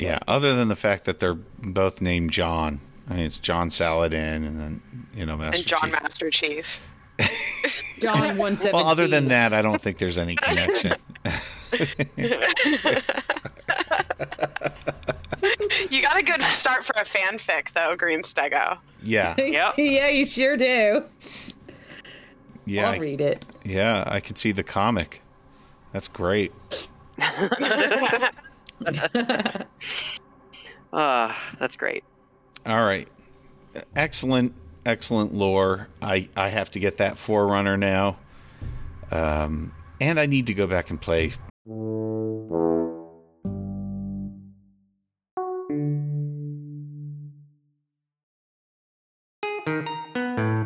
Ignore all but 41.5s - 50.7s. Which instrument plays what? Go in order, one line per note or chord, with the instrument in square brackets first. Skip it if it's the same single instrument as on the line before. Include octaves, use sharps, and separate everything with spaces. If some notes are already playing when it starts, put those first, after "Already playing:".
[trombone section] A2
E2
[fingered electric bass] G1 G2 G3
[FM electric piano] F#4
D3
[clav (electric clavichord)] G#4
D#3
A#5
B3
A2